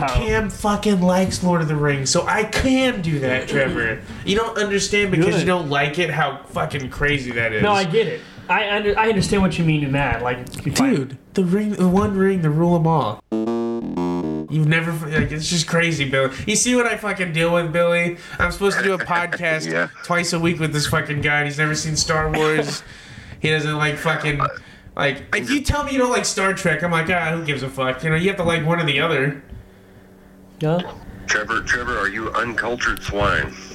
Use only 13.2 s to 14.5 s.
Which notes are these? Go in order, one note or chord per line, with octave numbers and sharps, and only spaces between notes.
A2
A#2
E1
F2
D#2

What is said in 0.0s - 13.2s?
How? Cam fucking likes Lord of the Rings, so I can do that, Trevor. You don't understand because Good. you don't like it. How fucking crazy that is. No, I get it. I under, I understand what you mean in that. Like, if I- Dude, the ring, the one ring, the rule them all.